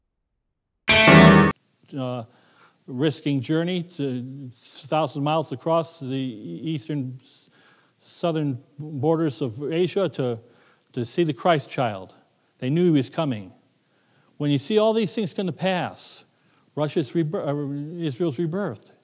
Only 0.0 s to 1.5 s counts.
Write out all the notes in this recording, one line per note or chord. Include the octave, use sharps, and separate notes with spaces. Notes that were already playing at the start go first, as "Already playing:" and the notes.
A3 D7
E2 D#3 G3 C#4